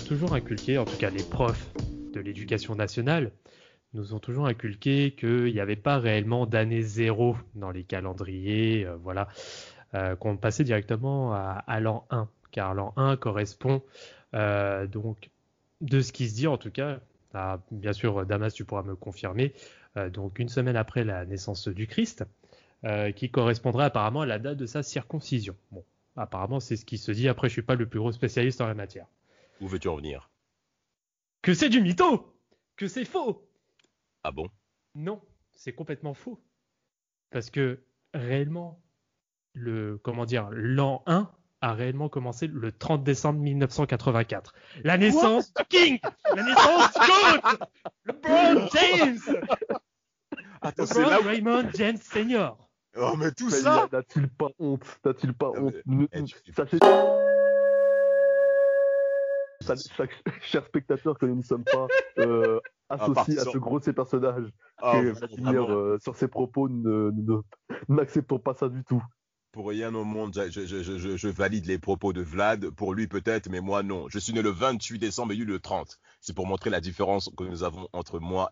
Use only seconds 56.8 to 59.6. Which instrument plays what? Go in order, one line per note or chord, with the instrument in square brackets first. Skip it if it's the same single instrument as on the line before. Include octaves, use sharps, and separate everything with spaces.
[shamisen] G#3 G#4 D#5 [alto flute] C#5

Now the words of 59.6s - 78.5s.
sa- chaque- chers spectateurs, que nous ne sommes pas euh, associés à ce gros ces personnages. Ah, que Vladimir, euh, sur ses propos, n'acceptons pas ça du tout. Pour rien au monde, je, je, je, je, je valide les propos de Vlad. Pour lui peut-être, mais moi non. Je suis né le 28 décembre et lui le 30. C'est pour montrer la différence que nous avons entre moi